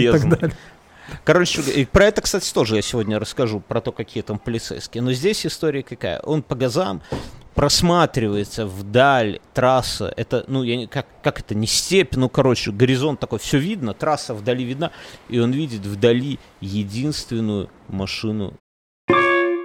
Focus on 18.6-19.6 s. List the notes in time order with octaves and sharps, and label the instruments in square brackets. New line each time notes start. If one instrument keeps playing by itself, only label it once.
[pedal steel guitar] F4 D6 [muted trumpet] C#5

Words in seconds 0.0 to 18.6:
любезный? далее. Короче, про это, кстати, тоже я сегодня расскажу, про то, какие там полицейские. Но здесь история какая? Он по газам просматривается вдаль трасса. Это, ну, я не, как, как это, не степь, ну, короче, горизонт такой, все видно, трасса вдали видна, и он видит вдали единственную машину,